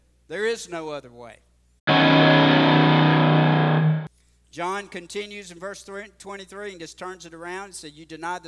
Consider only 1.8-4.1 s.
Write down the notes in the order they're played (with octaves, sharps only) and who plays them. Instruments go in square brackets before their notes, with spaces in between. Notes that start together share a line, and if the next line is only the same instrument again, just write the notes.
[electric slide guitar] D#3 F#3 B3 C#4